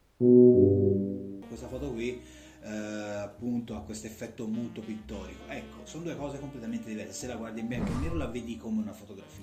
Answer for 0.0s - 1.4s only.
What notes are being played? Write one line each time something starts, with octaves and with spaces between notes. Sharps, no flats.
B2
G2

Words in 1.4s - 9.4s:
Questa foto qui eh, appunto ha questo effetto molto pittorico. Ecco, sono due cose completamente diverse. Se la guardi in bianco e nero la vedi come una fotografia.